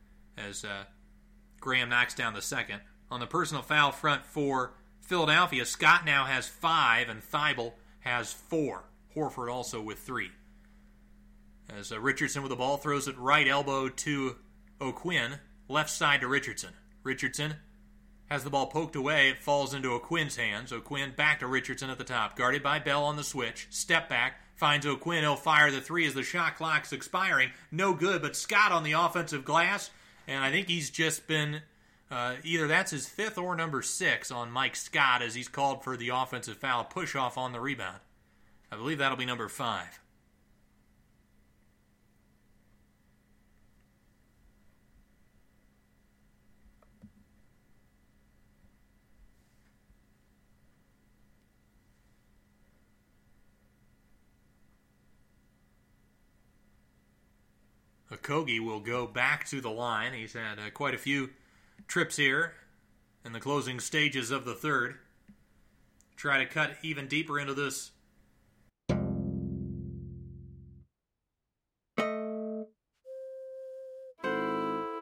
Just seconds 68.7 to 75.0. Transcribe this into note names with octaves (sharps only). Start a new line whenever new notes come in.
C2 F2 G3 G#3
A3 D#5
C5
G#1 E4 A4 C5 F#5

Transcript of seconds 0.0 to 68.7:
As uh, Graham knocks down the second on the personal foul front for Philadelphia, Scott now has five, and Thybulle has four. Horford also with three. As uh, Richardson with the ball throws it right elbow to O'Quinn, left side to Richardson. Richardson has the ball poked away. It falls into O'Quinn's hands. O'Quinn back to Richardson at the top, guarded by Bell on the switch. Step back, finds O'Quinn. He'll fire the three as the shot clock's expiring. No good, but Scott on the offensive glass, and I think he's just been uh, either that's his fifth or number six on Mike Scott as he's called for the offensive foul push off on the rebound. I believe that'll be number five. Okogie will go back to the line. He's had uh, quite a few trips here in the closing stages of the third. Try to cut even deeper into this